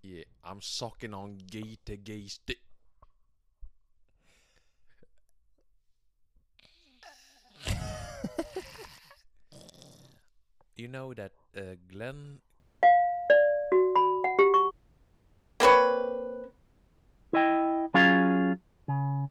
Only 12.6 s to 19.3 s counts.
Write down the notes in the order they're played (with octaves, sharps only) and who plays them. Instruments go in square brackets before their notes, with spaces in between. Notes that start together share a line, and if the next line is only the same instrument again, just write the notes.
[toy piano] F5
D5
F#4
B5
F#5
G4
C#6
[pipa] A#3 C4 B4 C#5
[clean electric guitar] E4 D#5 G5
F#3 C#4 F4 G#4 F5
C#3